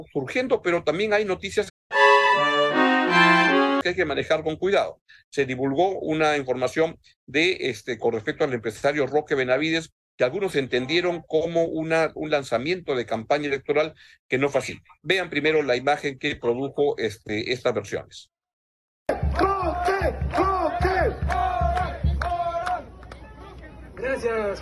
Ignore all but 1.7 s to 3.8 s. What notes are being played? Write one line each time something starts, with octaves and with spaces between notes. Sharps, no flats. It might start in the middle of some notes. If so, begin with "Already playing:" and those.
G#4 C#5 A5 B5
D3 D5
C4 D#4 F#4
F3 E4 F4 G5 A5 C6
C#4 F#4 G#4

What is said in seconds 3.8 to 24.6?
que hay que manejar con cuidado. Se divulgó una información de este con respecto al empresario Roque Benavides que algunos entendieron como una, un lanzamiento de campaña electoral que no fue así. Vean primero la imagen que produjo este, estas versiones. Gracias,